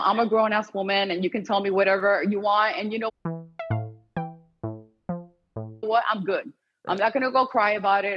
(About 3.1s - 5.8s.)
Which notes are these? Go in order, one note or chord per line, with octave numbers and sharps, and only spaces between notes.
E3
E5
A2 F5
E3 G5
A2
F3
A2